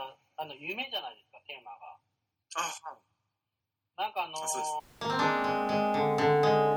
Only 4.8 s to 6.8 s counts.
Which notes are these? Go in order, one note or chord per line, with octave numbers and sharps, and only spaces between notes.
A#3
C4
G#3 D4
G#3
G#3
D3
D3
G#3